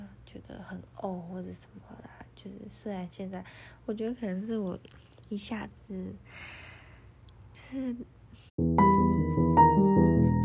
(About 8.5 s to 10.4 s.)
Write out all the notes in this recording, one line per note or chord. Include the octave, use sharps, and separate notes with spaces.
E2
G3 B5
E2
D#3
E2
D#3 A#5
G3
E2
E1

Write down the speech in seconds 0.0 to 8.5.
觉得很哦或者什么啦。就是虽然现在我觉得可能是我一下子就是